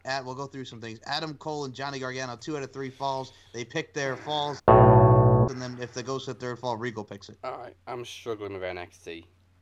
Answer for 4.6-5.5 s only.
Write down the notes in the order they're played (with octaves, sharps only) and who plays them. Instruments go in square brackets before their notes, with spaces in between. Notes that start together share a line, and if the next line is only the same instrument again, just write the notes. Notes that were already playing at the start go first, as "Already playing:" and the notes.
[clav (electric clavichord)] B1 A2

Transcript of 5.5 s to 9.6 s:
and then if they go to the third fall, Regal picks it. Alright, I'm struggling with NXT.